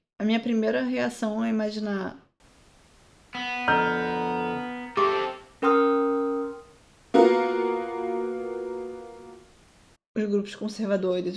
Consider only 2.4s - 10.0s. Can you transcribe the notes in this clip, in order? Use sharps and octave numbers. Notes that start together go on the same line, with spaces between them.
B3
F2 D3 A#5 F6 G6
C4 G4 A4 E5 D6
C#4 A#4 G5 C6 D#6 F6
A#3 B3 F4 F#4 A#4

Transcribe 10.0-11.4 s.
os grupos conservadores,